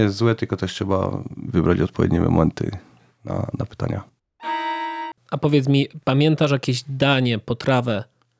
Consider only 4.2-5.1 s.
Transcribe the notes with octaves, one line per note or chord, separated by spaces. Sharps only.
D#4 E4 A#5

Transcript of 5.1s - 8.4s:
A powiedz mi, pamiętasz jakieś danie, potrawę,